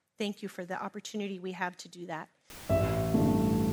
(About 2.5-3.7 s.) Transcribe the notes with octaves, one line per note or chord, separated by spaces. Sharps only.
A1 E5
G2 D3 A3 E4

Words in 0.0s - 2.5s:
Thank you for the opportunity we have to do that.